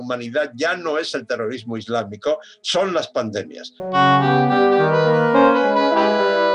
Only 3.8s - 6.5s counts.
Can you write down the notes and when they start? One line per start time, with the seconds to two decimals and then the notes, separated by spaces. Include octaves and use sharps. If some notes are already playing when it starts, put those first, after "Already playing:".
Already playing: F#3
3.94 C#3 F#4
4.22 B3 G4
4.49 G3 G4
4.71 G4
4.78 D#3
4.92 B4
5.05 A#3
5.13 B4
5.33 C#4 C5
5.54 B4
5.62 G#3
5.76 B4
5.90 E4
5.96 G4 B4
6.17 G3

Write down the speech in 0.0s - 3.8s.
humanidad ya no es el terrorismo islámico, son las pandemias.